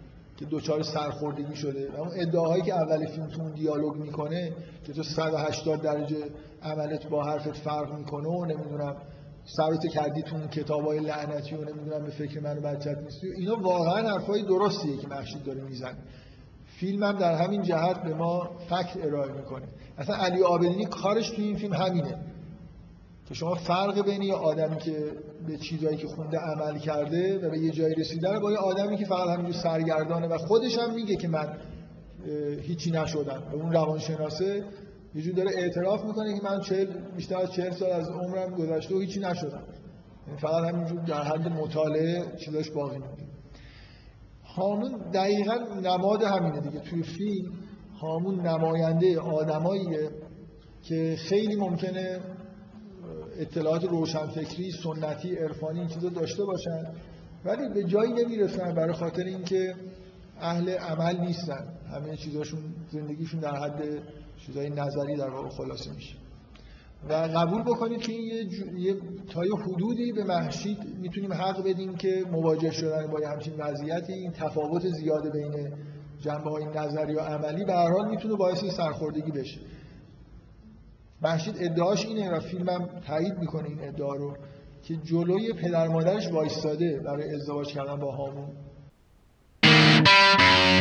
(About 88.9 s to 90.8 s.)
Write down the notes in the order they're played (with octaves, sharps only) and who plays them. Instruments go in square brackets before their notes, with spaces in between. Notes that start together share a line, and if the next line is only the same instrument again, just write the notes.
[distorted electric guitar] A2 A#3 [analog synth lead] D#3
[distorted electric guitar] G3 [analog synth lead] B5
[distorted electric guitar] F#2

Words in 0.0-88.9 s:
که دوچار سرخوردگی شده. و اون ادعاهایی که اول فیلم تو اون دیالوگ می‌کنه که تو 180 درجه عملت با حرفت فرق می‌کنه و نمی‌دونم سرت کردی تو اون کتابای لعنتی و نمی‌دونم به فکر من بچت نیستی. اینا واقعا حرفای درستیه که محشید داره می‌زنه. فیلم هم در همین جهت به ما فکت ارائه می‌کنه. اصلا علی آبدینی کارش تو این فیلم همینه. که شما فرق بین یه آدمی که به چیزایی که خونده عمل کرده و به یه جایی رسیده با یه آدمی که فقط همینجور سرگردانه و خودش هم میگه که من هیچی نشدم. به اون روانشناسه یه جور داره اعتراف می‌کنه که من چهل بیشتر از چهل سال از عمرم گذشته و هیچی نشدم. یعنی فقط همینجور در حد مطالعه چیزاش باقی مونده هامون دقیقا نماد همینه دیگه. توی فیلم هامون نماینده آدماییه که خیلی ممکنه اطلاعات روشنفکری سنتی عرفانی این چیزا داشته باشن ولی به جایی نمی‌رسن برای خاطر اینکه اهل عمل نیستن. همه چیزاشون زندگیشون در حد چیزای نظری در واقع خلاصه میشه. و قبول بکنید که این یه, تا یه حدودی به محشید می‌تونیم حق بدیم که مواجه شدن با همچین وضعیتی. این تفاوت زیاده بین جنبه های نظری و عملی به هر حال می‌تونه باعث سرخوردگی بشه. محشید ادعاش اینه و فیلمم تایید می‌کنه این ادعا رو که جلوی پدر مادرش وایستاده برای ازدواج کردن با هامون.